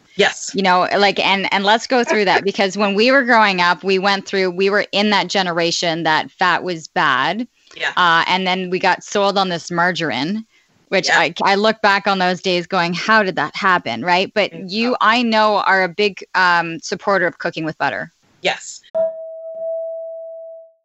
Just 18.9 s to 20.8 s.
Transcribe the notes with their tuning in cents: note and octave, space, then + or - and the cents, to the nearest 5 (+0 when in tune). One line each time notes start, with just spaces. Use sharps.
E5 -30
E5 -10